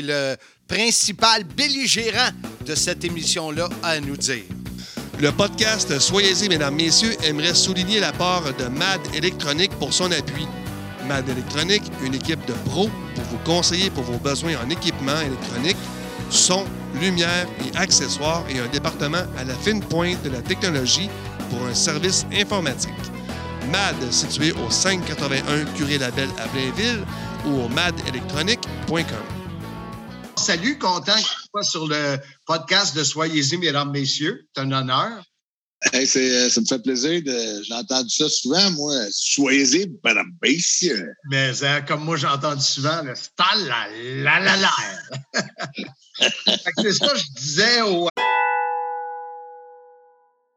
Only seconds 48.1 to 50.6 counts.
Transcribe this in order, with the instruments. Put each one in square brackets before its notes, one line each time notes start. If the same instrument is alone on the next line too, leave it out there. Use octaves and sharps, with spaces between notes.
[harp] B4 G#5 A5